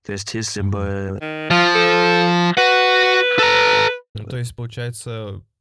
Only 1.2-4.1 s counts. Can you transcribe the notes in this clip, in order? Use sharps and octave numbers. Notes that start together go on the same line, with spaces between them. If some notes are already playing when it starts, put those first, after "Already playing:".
D#3
F3 F4
A4
F#4 B4 F#5
A4 A#5